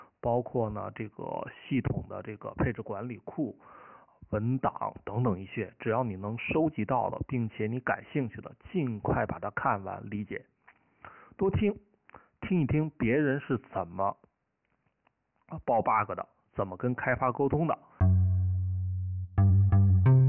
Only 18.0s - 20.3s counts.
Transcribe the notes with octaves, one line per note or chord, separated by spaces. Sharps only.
F#2
G2
F#2
G2
G2
F#2
C3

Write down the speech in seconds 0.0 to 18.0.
包括呢这个系统的这个配置管理库、文档等等一些，只要你能收集到的，并且你感兴趣的，尽快把它看完理解。多听，听一听别人是怎么 报 bug 的，怎么跟开发沟通的，